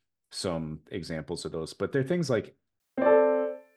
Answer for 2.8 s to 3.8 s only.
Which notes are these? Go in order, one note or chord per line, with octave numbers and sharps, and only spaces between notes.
C4 A4 D5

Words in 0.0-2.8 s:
some examples of those. But they're things like